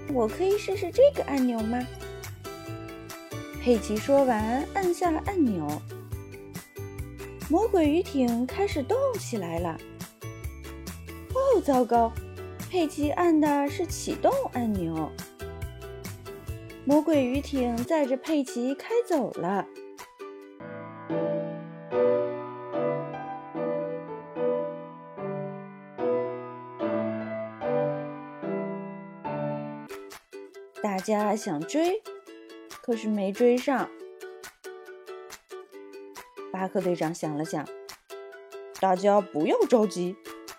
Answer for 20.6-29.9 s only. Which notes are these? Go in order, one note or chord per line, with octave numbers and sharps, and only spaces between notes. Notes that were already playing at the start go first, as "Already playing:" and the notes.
Already playing: A2 E3 B3 D4
E3 A3 D4
B2 B3 D4 B4
D3 B3 E4 D5
G5
E3 B3 D4
B4
A4
E3 B3 D4 B4
D3 G3 D4
B2 B3 E4
A2 A3 E4 D5
E5
D3 B3 D4 G5
E3 G3 E4
D3 A3 D4 A5